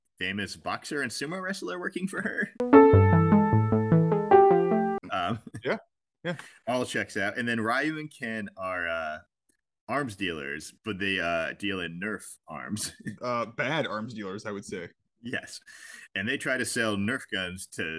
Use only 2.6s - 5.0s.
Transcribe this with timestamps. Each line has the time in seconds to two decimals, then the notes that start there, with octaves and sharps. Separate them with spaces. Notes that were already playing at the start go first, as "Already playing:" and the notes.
Already playing: B3
2.73 C#4 A4
2.93 G2
3.13 E3
3.32 G#3
3.53 A2
3.72 A2
3.92 E3
4.12 G#3
4.31 F#4 G4
4.51 F3
4.71 A3